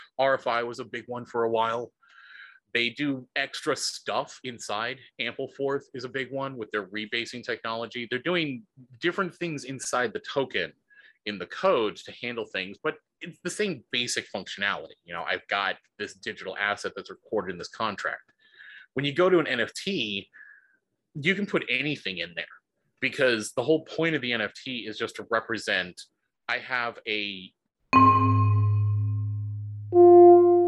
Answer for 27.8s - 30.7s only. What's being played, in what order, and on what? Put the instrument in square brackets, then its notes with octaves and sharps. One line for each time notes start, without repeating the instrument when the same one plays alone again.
[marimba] G#2 C4
[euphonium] F4